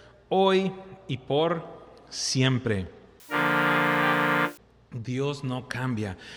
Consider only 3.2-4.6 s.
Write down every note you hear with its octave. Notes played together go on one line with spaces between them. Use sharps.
D3 F3 A#3 A#4
G#4
G4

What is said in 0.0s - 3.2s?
hoy y por siempre.